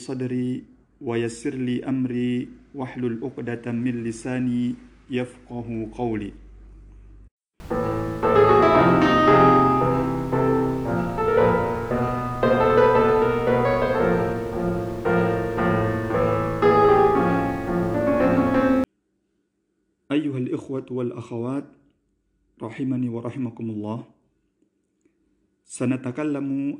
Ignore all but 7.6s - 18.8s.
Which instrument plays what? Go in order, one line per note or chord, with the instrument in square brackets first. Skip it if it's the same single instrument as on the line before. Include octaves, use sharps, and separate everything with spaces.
[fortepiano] A2 E3
A2 E3 A4
G#4
F#4
E4
C3 F3 D#4
D#4
C3 F3 G#4
C3 E3
C3 E3 A4
A#2 F3
A4
A#4
A#2 F3 B4
B2
B2 C5
A4
B4
B2 A4
A#4
B2 B4
C#5
C5
A4
A2 F3 A#4
A2 F3
A2 F3 A#4
A2 F3
A2 E3
A2 E3 G#4
G#4
G4
A2 F3 C#4
A2 F3
D4
C#4
A2 F3 C4
C#4
C4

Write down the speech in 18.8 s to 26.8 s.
أيها الإخوة والأخوات رحمني ورحمكم الله. سنتكلم